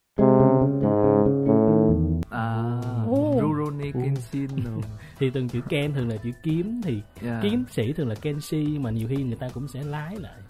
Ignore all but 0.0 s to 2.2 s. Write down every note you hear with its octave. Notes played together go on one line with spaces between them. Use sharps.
C3 G#3
C#3
C#3
G#2 G#3
C#3
C#3
A2 C#4
D#3
E2